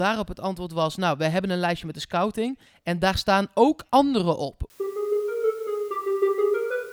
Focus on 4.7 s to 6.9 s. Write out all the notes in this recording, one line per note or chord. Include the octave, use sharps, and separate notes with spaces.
G4
G#4
G#4
A#4
A4
G#4
G4
G4
G4
G#4
A#4
B4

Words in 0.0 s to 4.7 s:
daarop het antwoord was, nou, we hebben een lijstje met de scouting en daar staan ook anderen op.